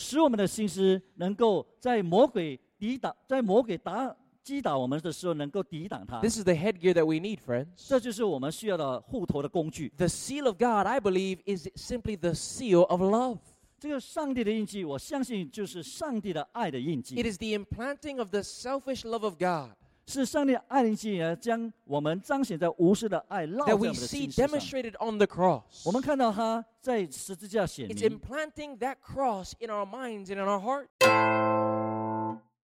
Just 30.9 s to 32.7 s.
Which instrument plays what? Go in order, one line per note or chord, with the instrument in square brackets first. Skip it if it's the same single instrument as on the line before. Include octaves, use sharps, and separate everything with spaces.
[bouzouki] A2 C5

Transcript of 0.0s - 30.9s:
使我们的心思能够在魔鬼抵挡，在魔鬼打击打我们的时候，能够抵挡它。This is the headgear that we need, friends. 这就是我们需要的护头的工具。The seal of God, I believe, is simply the seal of love. 这个上帝的印记，我相信就是上帝的爱的印 It 记， is the implanting of the selfish love of God 是上帝的爱的印记呢，将我们彰显在无私的爱烙 that 在我 we 们的 see 心思上。demonstrated on the cross. 我们看到他在十字架显 It's 明， implanting that cross in our minds and in our hearts.